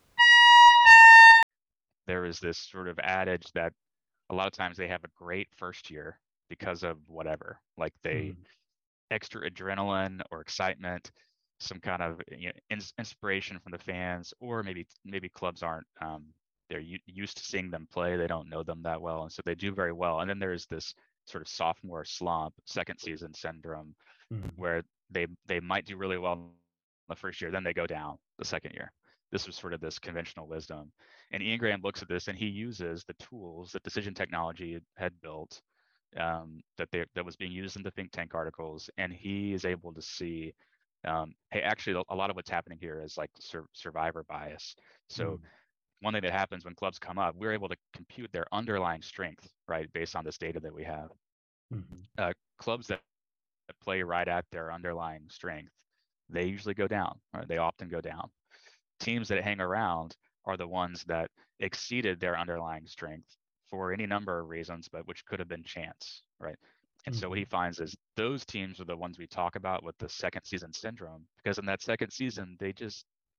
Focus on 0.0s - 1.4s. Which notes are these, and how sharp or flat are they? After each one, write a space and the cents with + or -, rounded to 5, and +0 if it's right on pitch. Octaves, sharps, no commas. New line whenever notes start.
A#5 +45
A#5 -45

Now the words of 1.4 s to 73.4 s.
there is this sort of adage that a lot of times they have a great first year because of whatever, like they mm. extra adrenaline or excitement, some kind of you know, in, inspiration from the fans, or maybe maybe clubs aren't um, they're u- used to seeing them play. They don't know them that well, and so they do very well. And then there's this sort of sophomore slump, second season syndrome, Mhm. where they they might do really well the first year, then they go down the second year. This was sort of this conventional wisdom. And Ian Graham looks at this and he uses the tools that decision technology had built um, that they, that was being used in the Fink Tank articles, and he is able to see, um, hey, actually, a lot of what's happening here is like sur- survivor bias. So Mm. one thing that happens when clubs come up, we're able to compute their underlying strength, right, based on this data that we have. Mhm. Uh, clubs that, that play right at their underlying strength, they usually go down, they often go down. Teams that hang around are the ones that exceeded their underlying strength for any number of reasons, but which could have been chance, right? And so what he finds is those teams are the ones we talk about with the second season syndrome, because in that second season, they just